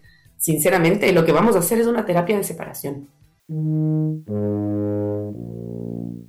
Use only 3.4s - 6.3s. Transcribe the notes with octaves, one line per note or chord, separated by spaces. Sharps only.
D#3
G#2
A#1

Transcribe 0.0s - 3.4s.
sinceramente lo que vamos a hacer es una terapia de separación.